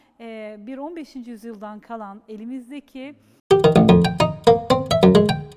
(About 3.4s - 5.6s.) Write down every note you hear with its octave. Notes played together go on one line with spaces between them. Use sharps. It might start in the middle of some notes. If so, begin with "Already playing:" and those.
G4
D#3
A1
F2
G5
D#4
A#3
C4
E5
F#2
G#3
G5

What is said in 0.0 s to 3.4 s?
e, bir 15. yüzyıldan kalan elimizdeki